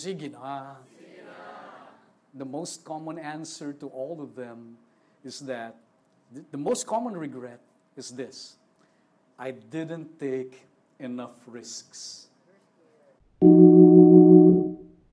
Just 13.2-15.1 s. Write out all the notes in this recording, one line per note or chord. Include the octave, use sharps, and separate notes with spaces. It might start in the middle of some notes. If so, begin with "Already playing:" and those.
F3 D#4 F#4